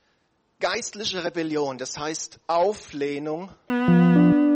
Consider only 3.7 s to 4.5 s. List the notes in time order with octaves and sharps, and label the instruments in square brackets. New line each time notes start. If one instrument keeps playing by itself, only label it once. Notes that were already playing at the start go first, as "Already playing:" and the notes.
Already playing: [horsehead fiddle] B3
[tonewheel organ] F3
D4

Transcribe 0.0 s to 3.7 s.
Geistliche Rebellion, das heißt Auflehnung,